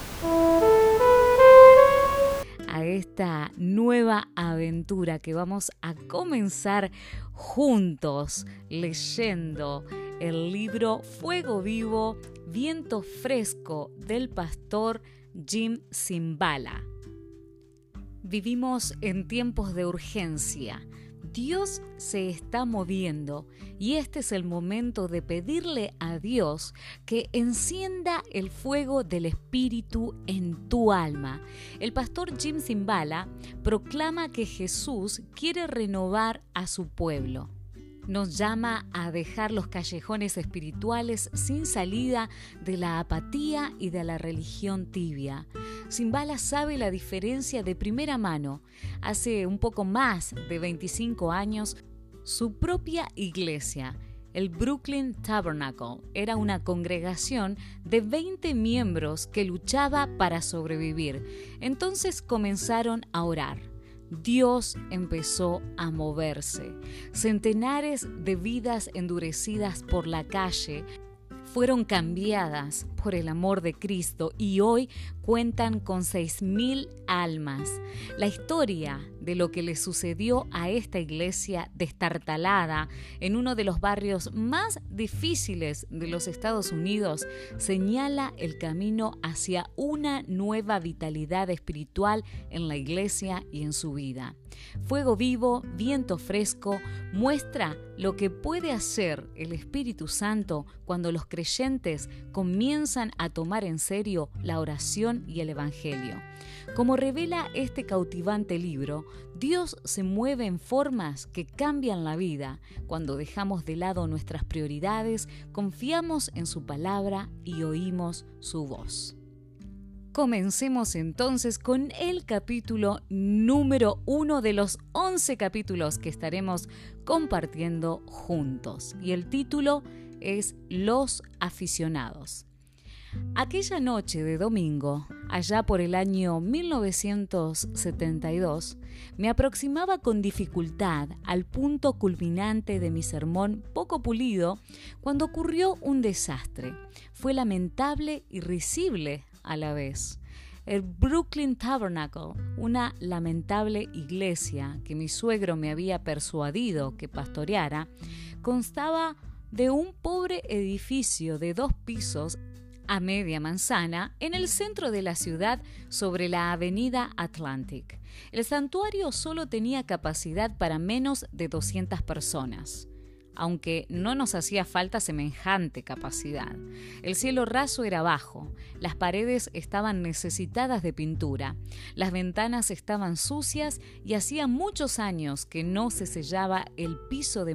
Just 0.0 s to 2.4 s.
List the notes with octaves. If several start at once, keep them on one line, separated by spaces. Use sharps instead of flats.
E4
A4
B4
C5
C#5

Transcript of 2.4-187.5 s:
a esta nueva aventura que vamos a comenzar juntos leyendo el libro Fuego Vivo, Viento Fresco del pastor Jim Simbala. Vivimos en tiempos de urgencia. Dios se está moviendo y este es el momento de pedirle a Dios que encienda el fuego del Espíritu en tu alma. El pastor Jim Zimbala proclama que Jesús quiere renovar a su pueblo nos llama a dejar los callejones espirituales sin salida de la apatía y de la religión tibia. Simbala sabe la diferencia de primera mano. Hace un poco más de 25 años, su propia iglesia, el Brooklyn Tabernacle, era una congregación de 20 miembros que luchaba para sobrevivir. Entonces comenzaron a orar Dios empezó a moverse. Centenares de vidas endurecidas por la calle fueron cambiadas por el amor de Cristo y hoy cuentan con 6.000 almas. La historia de lo que le sucedió a esta iglesia destartalada en uno de los barrios más difíciles de los Estados Unidos señala el camino hacia una nueva vitalidad espiritual en la iglesia y en su vida. Fuego vivo, viento fresco, muestra lo que puede hacer el Espíritu Santo cuando los creyentes comienzan a tomar en serio la oración y el Evangelio. Como revela este cautivante libro, Dios se mueve en formas que cambian la vida cuando dejamos de lado nuestras prioridades, confiamos en su palabra y oímos su voz. Comencemos entonces con el capítulo número uno de los 11 capítulos que estaremos compartiendo juntos. Y el título es Los aficionados. Aquella noche de domingo, allá por el año 1972, me aproximaba con dificultad al punto culminante de mi sermón poco pulido cuando ocurrió un desastre. Fue lamentable y risible a la vez. El Brooklyn Tabernacle, una lamentable iglesia que mi suegro me había persuadido que pastoreara, constaba de un pobre edificio de dos pisos a media manzana en el centro de la ciudad sobre la avenida Atlantic. El santuario solo tenía capacidad para menos de 200 personas aunque no nos hacía falta semejante capacidad. El cielo raso era bajo, las paredes estaban necesitadas de pintura, las ventanas estaban sucias y hacía muchos años que no se sellaba el piso de